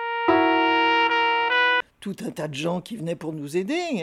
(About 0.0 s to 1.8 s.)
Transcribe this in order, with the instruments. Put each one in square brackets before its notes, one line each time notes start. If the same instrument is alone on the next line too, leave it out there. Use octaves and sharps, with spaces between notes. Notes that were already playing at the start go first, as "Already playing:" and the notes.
Already playing: [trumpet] A#4
[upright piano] E4 F#4
[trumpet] A#4
B4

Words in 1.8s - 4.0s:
tout un tas de gens qui venaient pour nous aider.